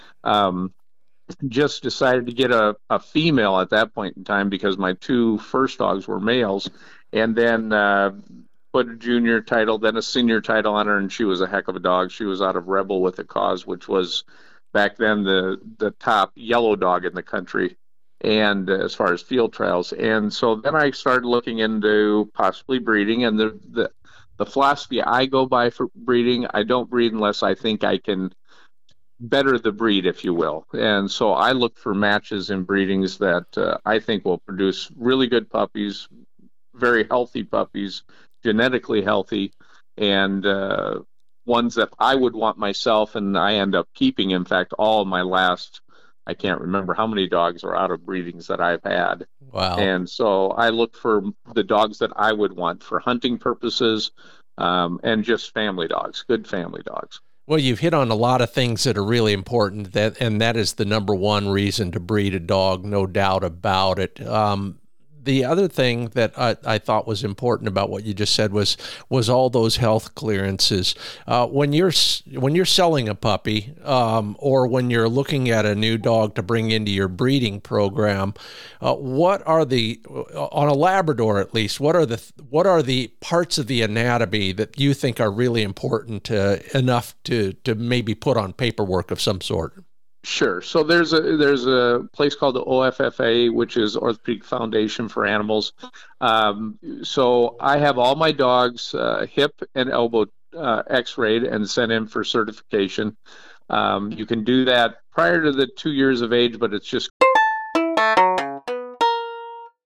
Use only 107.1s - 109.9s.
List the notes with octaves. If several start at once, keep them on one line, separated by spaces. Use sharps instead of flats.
C5
A5
E4
A3
F#3
C#3
B3
A#4